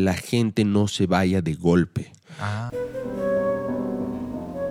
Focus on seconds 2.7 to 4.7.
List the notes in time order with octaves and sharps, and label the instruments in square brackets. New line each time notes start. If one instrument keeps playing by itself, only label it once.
[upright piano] E1 [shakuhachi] B4
[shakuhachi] C5
[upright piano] E2 B2 G3 C4
[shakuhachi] C#5
[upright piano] E1
E2 B2 G3 C4
F1
F2 C3 F3
[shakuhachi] C#5